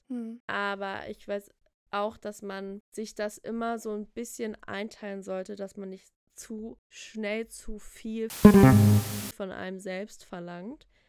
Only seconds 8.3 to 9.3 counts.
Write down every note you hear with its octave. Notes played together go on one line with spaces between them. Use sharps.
G#3
G3
C3
G#2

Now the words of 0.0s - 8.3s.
Mhm. Aber ich weiß auch, dass man sich das immer so ein bisschen einteilen sollte, dass man nicht zu schnell zu viel